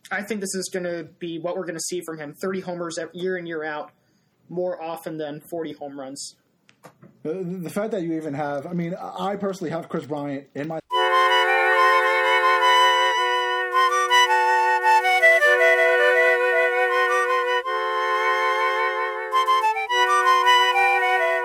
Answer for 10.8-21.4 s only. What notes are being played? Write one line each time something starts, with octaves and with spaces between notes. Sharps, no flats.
F#4 A4 C5 B5
C6
B5
G5
D6
C6
C6
B5
C6
B5
F#4 B4
C6
D6
B5
A5
A5
F#5
E5
F#4 B4 D5
E5
E5
D5
E5
E5
F#5
C6
D6
C6
B5
F#4 A4 C5 C6
C6
C6
A5
G5
F#4 B4 B5
D6
C6
B5
G5
F#5
E5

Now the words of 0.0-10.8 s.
I think this is going to be what we're going to see from him 30 homers year in, year out, more often than 40 home runs. The, fact that you even have, I mean, I personally have Kris Bryant in my